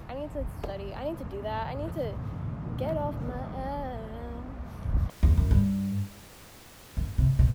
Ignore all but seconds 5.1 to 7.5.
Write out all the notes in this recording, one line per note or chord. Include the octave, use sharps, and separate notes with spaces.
E2
F#2
G2
F#2
C3
B2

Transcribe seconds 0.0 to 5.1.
I need to study. I need to do that. I need to get off my ass.